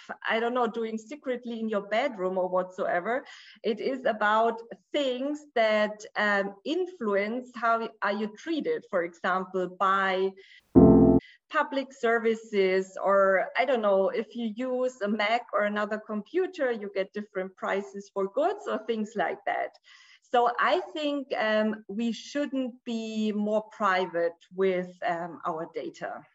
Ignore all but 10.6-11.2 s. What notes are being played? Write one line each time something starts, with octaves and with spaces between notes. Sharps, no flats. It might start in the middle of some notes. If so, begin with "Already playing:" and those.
C#2 C3 F3 A3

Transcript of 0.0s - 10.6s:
I don't know, doing secretly in your bedroom or whatsoever. It is about things that um, influence how are you treated, for example, by